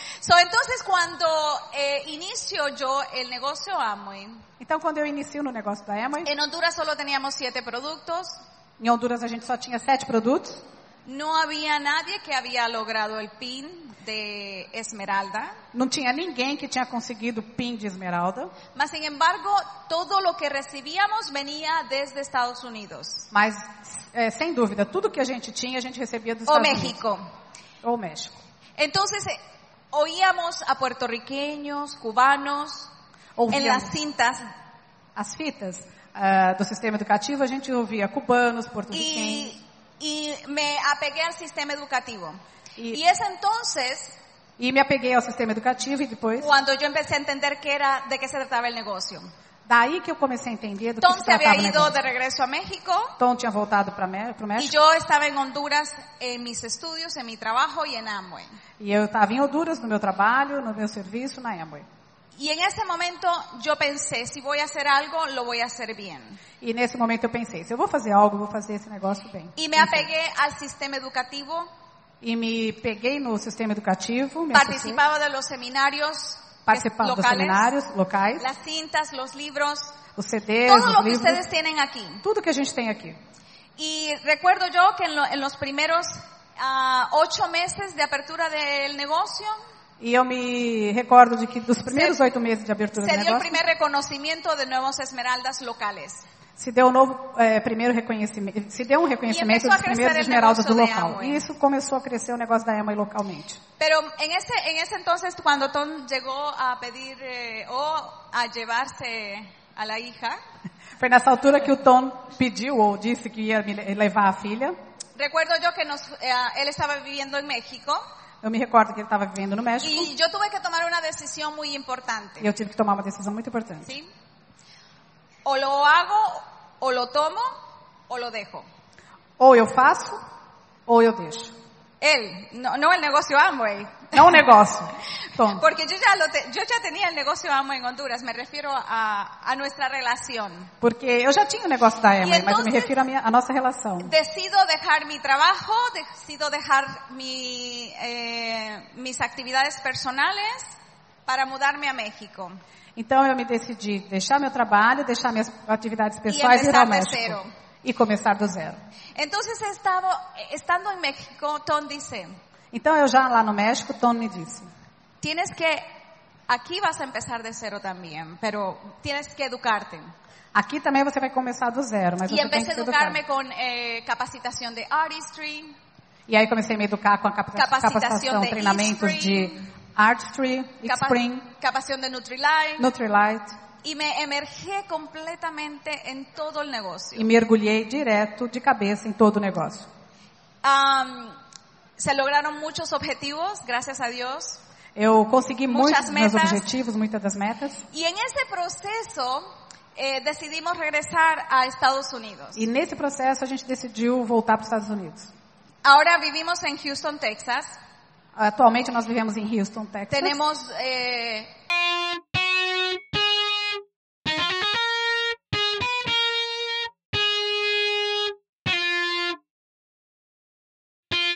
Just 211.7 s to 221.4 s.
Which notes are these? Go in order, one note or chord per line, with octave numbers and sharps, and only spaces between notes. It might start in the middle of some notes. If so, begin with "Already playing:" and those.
Already playing: F4
F#4
G#4
D#4
F4
F#4
G#4
A#4
G#4
B4
A#4
G#4
F#4
F4
F4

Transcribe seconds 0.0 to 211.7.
So, entonces, cuando eh, inicio yo el negocio Amway, Então, quando eu inicio no negócio da Amway, en Honduras solo teníamos siete productos. em Honduras a gente só tinha sete produtos. No había nadie que había logrado el PIN de Esmeralda. Não tinha ninguém que tinha conseguido o PIN de esmeralda. Mas, sin embargo, todo lo que recibíamos venía desde Estados Unidos Mas, é, sem dúvida, tudo que a gente tinha, a gente recebia dos o Estados México. Unidos. Ou México. Entonces, eh, oíamos a puertorriqueños, cubanos, en Ouvíamos las cintas as fitas ah, do sistema educativo, a gente ouvia cubanos, porto-riquenhos. Y, me apegué al sistema educativo. Y- Y es entonces E me apeguei ao sistema educativo e depois, cuando yo empecé a entender qué era, de qué se trataba el negocio. daí que eu comecei a entender do que Tom se se había tratava o ido negócio. de regreso a México Tom tinha voltado para o y México yo estaba en Honduras en mis estudios, en mi trabajo y en Amway. e eu estava em Honduras, no meu trabalho, no meu serviço, na Amway. Y en ese momento yo pensé, si voy a hacer algo, lo voy a hacer bien. E nesse momento eu pensei, se eu vou fazer algo, eu vou fazer esse negócio bem. Y me apegué al sistema educativo, E me peguei no sistema educativo, me associei, participaba de los seminarios participava dos locales, seminários locais, las cintas, los libros, os CDs, todo os lo que livros, ustedes tienen aquí. tudo que a gente tem aqui. Y recuerdo yo que en, lo- en los primeros ah, ocho meses de apertura del negocio, E eu me recordo de que dos primeiros oito meses de abertura se do dio el negócio, primer reconocimiento de nuevos esmeraldas locales. se deu um novo eh, primeiro reconhecimento, se deu um reconhecimento dos primeiros esmeraldas do local. E isso começou a crescer o negócio da Amway localmente. Pero en ese, en ese entonces, cuando Tom llegó a pedir eh, o a llevarse a la hija, Foi nessa altura que o Tom pediu ou disse que ia me le- levar a filha. recuerdo yo que nos, eh, él estaba viviendo en México Eu me recordo que ele estava vivendo no México y yo tuve que tomar una decisión muy importante. e eu tive que tomar uma decisão muito importante. ¿sí? O lo hago, o lo tomo, o lo dejo. Ou eu faço, ou eu deixo. Él, no, no el negocio Amway. Não o negócio, Tom. Porque yo ya, lo te- yo ya tenía el negocio en Honduras, me refiero a, a nuestra relación. Porque eu já tinha o negócio da mas eu me refiro à, minha, à nossa relação. Decido dejar mi trabajo, decido dejar mi, eh, mis actividades personales para mudarme a México. Então eu me decidi deixar meu trabalho, deixar minhas atividades pessoais e ir ao México. zero. E começar do zero. Estaba, estando en México, Tom dice, Então eu já lá no México, Tom me disse, tienes que, aquí vas a empezar de cero también, pero tienes que educarte. aqui também você vai começar do zero, mas Y você tem que a se educar. educarme con eh, capacitación de artistry, E aí comecei a me educar com a capacitação, Capacitação capacitação de treinamentos de Artistry, capa- Spring, capacitación de Nutrilite, Nutrilite y me emergé completamente en todo el negocio. e mergulhei direto de cabeça em todo o negócio. Am, se lograron muchos objetivos, gracias a Dios. Eu consegui muitos meus objetivos, muitas das metas. Y en ese proceso eh, decidimos regresar a Estados Unidos. E nesse processo a gente decidiu voltar para os Estados Unidos. Ahora vivimos en Houston, Texas. Atualmente nós vivemos em Houston, Texas. Tenemos eh,